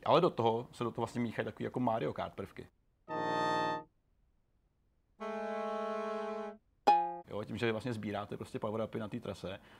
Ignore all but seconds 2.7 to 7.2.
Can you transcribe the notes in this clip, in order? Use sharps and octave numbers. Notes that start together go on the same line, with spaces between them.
A#1 D#3 D#5 A5
G#3 A3
F3 G#5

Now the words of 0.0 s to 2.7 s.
Ale do toho se do toho vlastně míchají takový jako Mario Kart prvky.